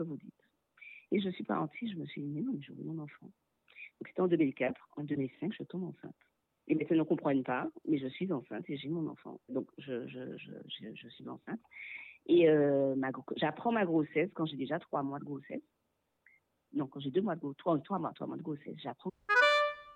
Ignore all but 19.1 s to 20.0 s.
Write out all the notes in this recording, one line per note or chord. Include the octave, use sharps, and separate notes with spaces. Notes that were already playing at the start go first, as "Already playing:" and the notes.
G#4
B4
D5